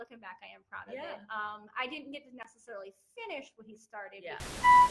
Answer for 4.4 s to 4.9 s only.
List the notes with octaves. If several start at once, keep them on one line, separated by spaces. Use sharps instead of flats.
B5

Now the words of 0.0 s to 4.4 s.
Looking back, I am proud of Yeah. it. Um, I didn't get to necessarily finish what he started Yeah.